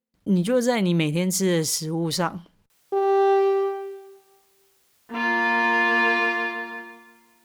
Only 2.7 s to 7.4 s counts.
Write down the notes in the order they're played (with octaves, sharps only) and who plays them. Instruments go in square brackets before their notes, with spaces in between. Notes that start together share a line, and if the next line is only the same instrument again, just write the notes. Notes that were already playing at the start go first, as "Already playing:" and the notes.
[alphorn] G4
[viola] A#3 F4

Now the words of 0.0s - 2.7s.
你就在你每天吃的食物上